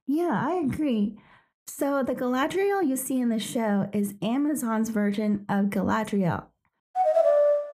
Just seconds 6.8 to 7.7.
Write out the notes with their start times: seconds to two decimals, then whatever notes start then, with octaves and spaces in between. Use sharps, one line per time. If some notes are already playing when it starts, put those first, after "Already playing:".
6.95 F#5
7.05 D#5
7.14 E5
7.24 D5